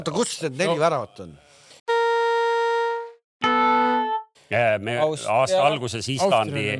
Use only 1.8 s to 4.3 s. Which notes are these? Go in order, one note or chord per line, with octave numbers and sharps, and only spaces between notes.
A#4
B3 A4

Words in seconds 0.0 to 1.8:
oota, kus need neli no. väravat on?